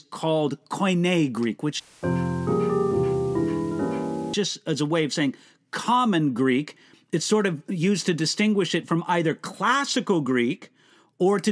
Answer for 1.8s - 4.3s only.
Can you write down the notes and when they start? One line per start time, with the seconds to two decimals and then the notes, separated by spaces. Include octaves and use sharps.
2.03 F2 C3 F3 C5
2.47 F2 C#3 G3 A#3 G#4
2.69 G4
2.91 E2 C3 G3 C4 F4 G4
3.35 G2 E3 G#3 E4
3.71 E4
3.79 E3 G3 A#3 C#4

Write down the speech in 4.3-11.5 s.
just is a way of saying common Greek. It's sort of used to distinguish it from either classical Greek or to